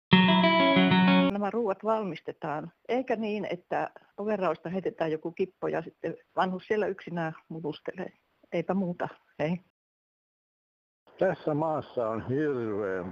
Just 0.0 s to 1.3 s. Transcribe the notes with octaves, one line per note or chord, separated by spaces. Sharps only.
F#3
E4
E4
C#4
F#3
F#3
C#4